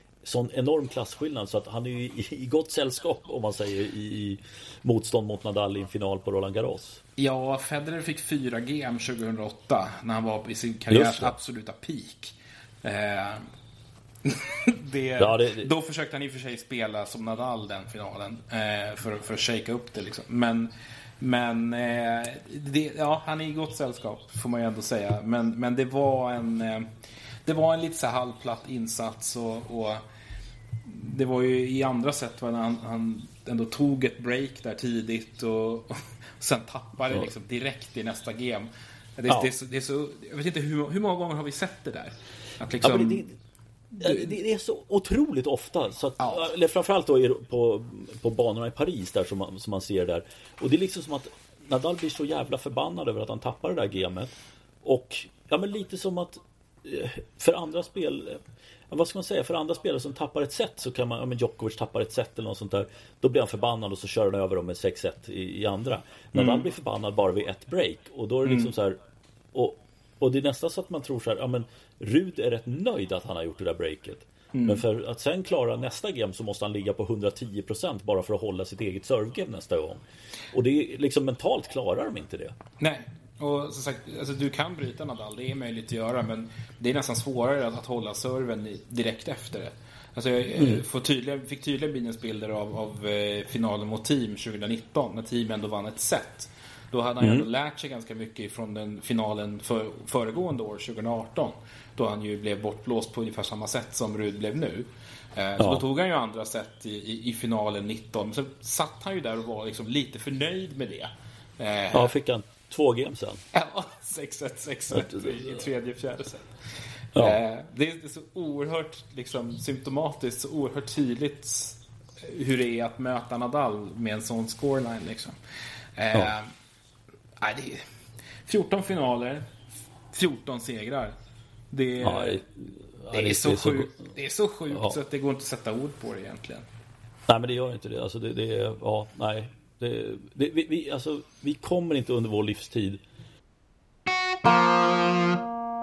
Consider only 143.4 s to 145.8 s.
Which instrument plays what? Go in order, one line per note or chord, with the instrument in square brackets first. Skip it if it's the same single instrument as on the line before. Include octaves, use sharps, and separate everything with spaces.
[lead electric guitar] F#4
[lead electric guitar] F3 [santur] A#3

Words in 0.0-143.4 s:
sån enorm klasskillnad så att han är i, i gott sällskap om man säger i, i motstånd mot Nadal i en final på Roland Garros. Ja, Federer fick 4 GM 2008 när han var i sin karriärs absoluta peak. Eh, det, ja, det, det, Då försökte han i och för sig spela som Nadal den finalen eh, för, för att shake upp det liksom. Men, men eh, ja, han är i gott sällskap får man ju ändå säga. Men, men det var en eh, det var en lite så halvplatt insats och, och, det var ju i andra sätt när han, han ändå tog ett break där tidigt och, och sen tappade ja. liksom direkt i nästa game. Det, ja. det, det, är så, jag vet inte hur, hur många gånger har vi sett det där? Att liksom, ja, det, det, är så otroligt ofta. Så att, ja. Eller framförallt då på, på banorna i Paris där som man, som man ser där. Och det är liksom som att Nadal blir så jävla förbannad över att han tappar det där gamet. Och ja men lite som att för andra spel vad ska man säga? För andra spelare som tappar ett set så kan man, om Djokovic tappar ett set eller något sånt där Då blir han förbannad och så kör han över dem med 6-1 i, i, andra Men mm. han blir förbannad bara vid ett break och då är det liksom mm. så här och, och det är nästan så att man tror så här, ja men Rud är rätt nöjd att han har gjort det där breaket Mm. Men för att sen klara nästa game så måste han ligga på 110% bara för att hålla sitt eget servegame nästa gång. Och det är liksom mentalt klarar de inte det. Nej, och som sagt, alltså, du kan bryta Nadal, det är möjligt att göra, men det är nästan svårare att, att hålla serven direkt efter det. Alltså jag mm. får tydliga, fick tydliga minnesbilder av, av eh, finalen mot Team 2019, när Team ändå vann ett set. Då hade han mm. ju ändå lärt sig ganska mycket från den finalen för, föregående år, 2018. Då han ju blev bortblåst på ungefär samma sätt som Rud blev nu. Eh, ja. Så då tog han ju andra set i, i, i, finalen 19. Men så satt han ju där och var liksom lite förnöjd med det. Eh, ja, fick han två game sen. Ja, 6-1, 6-1 i tredje, fjärde set. Ja. Eh, det är så oerhört liksom, symptomatiskt, så oerhört tydligt hur det är att möta Nadal med en sån scoreline. Liksom. Ja. Nej, det är 14 finaler, 14 segrar. Det, ja, det, det, är, så sjukt, det är så sjukt ja. så att det går inte att sätta ord på det egentligen. Nej, men det gör inte det. Alltså det, det är, ja, nej. Det, det, vi, vi, alltså, vi kommer inte under vår livstid